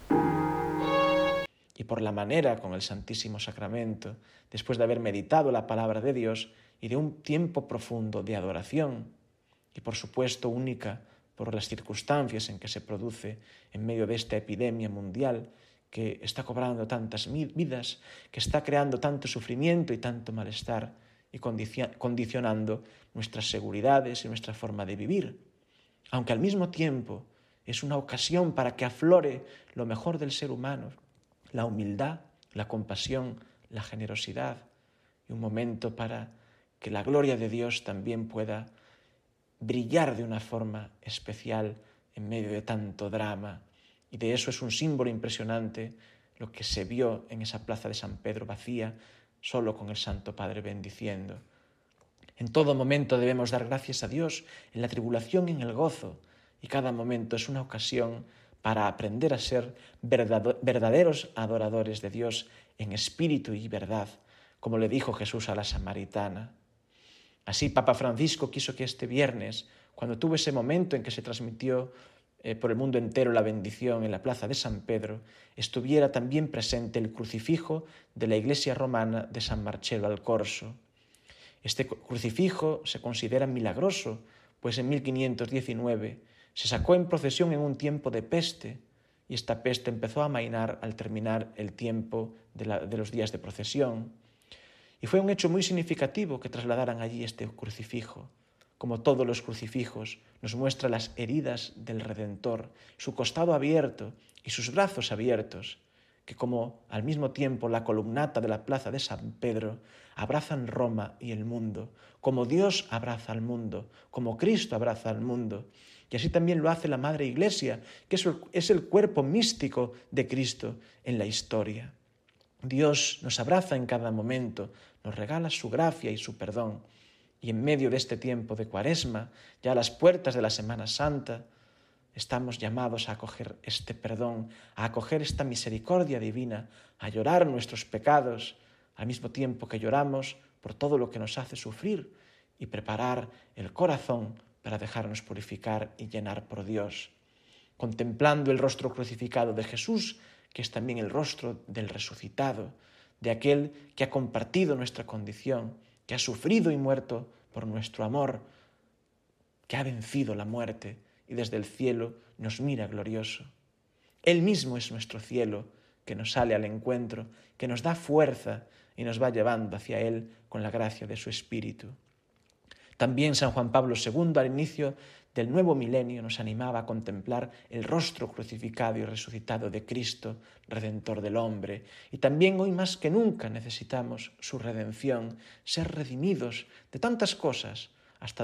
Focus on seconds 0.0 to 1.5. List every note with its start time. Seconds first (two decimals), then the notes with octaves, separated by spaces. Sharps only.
0.10 F2 D#3 G#4
0.83 C#5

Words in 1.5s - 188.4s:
y por la manera con el Santísimo Sacramento, después de haber meditado la palabra de Dios y de un tiempo profundo de adoración, y por supuesto única por las circunstancias en que se produce en medio de esta epidemia mundial que está cobrando tantas vidas, que está creando tanto sufrimiento y tanto malestar y condicionando nuestras seguridades y nuestra forma de vivir. Aunque al mismo tiempo es una ocasión para que aflore lo mejor del ser humano, la humildad, la compasión, la generosidad, y un momento para que la gloria de Dios también pueda brillar de una forma especial en medio de tanto drama. Y de eso es un símbolo impresionante lo que se vio en esa plaza de San Pedro vacía, solo con el Santo Padre bendiciendo. En todo momento debemos dar gracias a Dios, en la tribulación y en el gozo, y cada momento es una ocasión para aprender a ser verdaderos adoradores de Dios en espíritu y verdad, como le dijo Jesús a la samaritana. Así Papa Francisco quiso que este viernes, cuando tuvo ese momento en que se transmitió eh, por el mundo entero la bendición en la plaza de San Pedro, estuviera también presente el crucifijo de la iglesia romana de San Marcello al Corso. Este crucifijo se considera milagroso, pues en 1519 se sacó en procesión en un tiempo de peste y esta peste empezó a amainar al terminar el tiempo de, los días de procesión. Y fue un hecho muy significativo que trasladaran allí este crucifijo. Como todos los crucifijos, nos muestra las heridas del Redentor, su costado abierto y sus brazos abiertos, que como al mismo tiempo la columnata de la plaza de San Pedro abrazan Roma y el mundo, como Dios abraza al mundo, como Cristo abraza al mundo. Y así también lo hace la Madre Iglesia, que es el cuerpo místico de Cristo en la historia. Dios nos abraza en cada momento, nos regala su gracia y su perdón. Y en medio de este tiempo de cuaresma, ya a las puertas de la Semana Santa, Estamos llamados a acoger este perdón, a acoger esta misericordia divina, a llorar nuestros pecados, al mismo tiempo que lloramos por todo lo que nos hace sufrir y preparar el corazón para dejarnos purificar y llenar por Dios. Contemplando el rostro crucificado de Jesús, que es también el rostro del resucitado, de aquel que ha compartido nuestra condición, que ha sufrido y muerto por nuestro amor, que ha vencido la muerte y desde el cielo nos mira glorioso. Él mismo es nuestro cielo, que nos sale al encuentro, que nos da fuerza y nos va llevando hacia Él con la gracia de su Espíritu. También San Juan Pablo II al inicio del nuevo milenio nos animaba a contemplar el rostro crucificado y resucitado de Cristo, Redentor del hombre. Y también hoy más que nunca necesitamos su redención, ser redimidos de tantas cosas, hasta